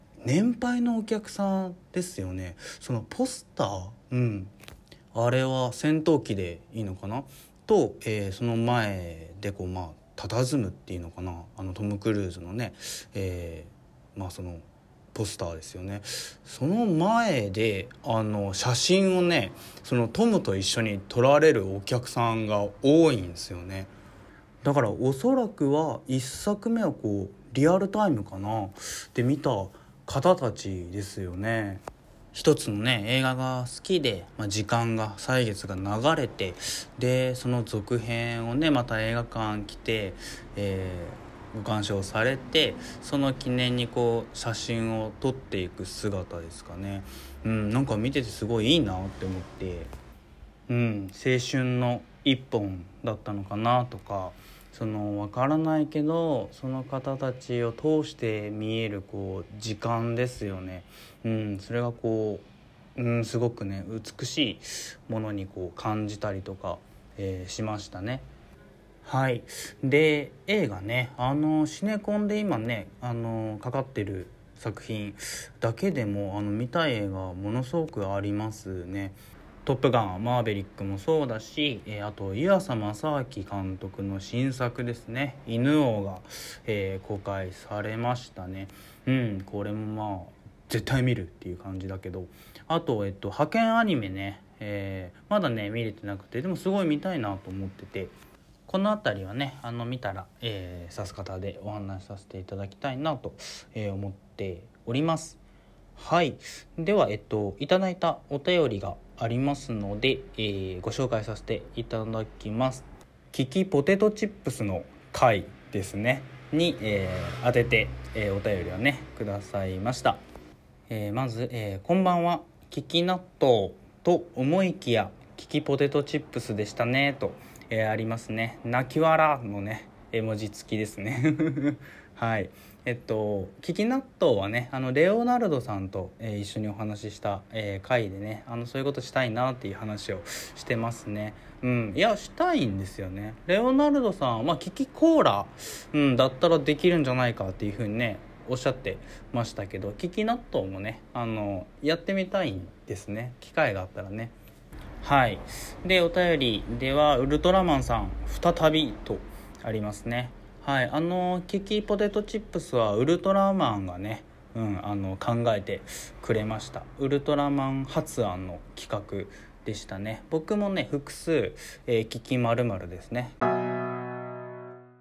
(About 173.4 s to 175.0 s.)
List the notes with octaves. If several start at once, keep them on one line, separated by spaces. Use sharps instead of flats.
B2 F#3 E5 G#5 D#6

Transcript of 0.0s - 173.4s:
年配のお客さんですよね。そのポスターうん。あれは戦闘機でいいのかな？と、えーその前でこうまあ佇むっていうのかな？あのトム・クルーズのね、えーまあそのポスターですよね。その前であの写真をねそのトムと一緒に撮られるお客さんが多いんですよね。だからおそらくは1作目はこうリアルタイムかな？で見た方たちですよね。一つのね映画が好きで、まあ、時間が歳月が流れてでその続編をねまた映画館来て、えーご鑑賞されてその記念にこう写真を撮っていく姿ですかね。うんなんか見ててすごいいいなって思ってうん青春の一本だったのかなとかその分からないけどその方たちを通して見えるこう時間ですよね、うん、それがこう、うん、すごくね美しいものにこう感じたりとか、えー、しましたね。はいで映画ねあのシネコンで今ねあのかかってる作品だけでもあの見たい映画ものすごくありますね。トップガンマーヴェリックもそうだし、えー、あと湯浅正明監督の新作ですね「犬王が」えー、公開されましたね。うんこれもまあ絶対見るっていう感じだけど。あと、えっと、派遣アニメね、えー、まだね見れてなくてでもすごい見たいなと思ってて。この辺りはねあの見たら、えー、さす方でお話しさせていただきたいなと、えー、思っております。はい。ではえっといただいたお便りがありますので、えー、ご紹介させていただきます。キキポテトチップスの回ですね。に、えー、当てて、えー、お便りをねくださいました、えー、まず、えー、こんばんは。キキ納豆と思いきやキキポテトチップスでしたねと、えー、ありますね。泣き笑のね絵文字付きですね。はい。えっと「キキ納豆」はねあのレオナルドさんと、えー、一緒にお話しした、えー、回でねあのそういうことしたいなっていう話をしてますね。うん。いやしたいんですよね。レオナルドさんはまあキキコーラ、うん、だったらできるんじゃないかっていうふうにねおっしゃってましたけどキキ納豆もねあのやってみたいんですね。機会があったらね。はい。でお便りではウルトラマンさん再びとありますね。はいあのキキポテトチップスはウルトラマンがねうん、あの考えてくれました。ウルトラマン発案の企画でしたね。僕もね複数、えー、キキまるですね。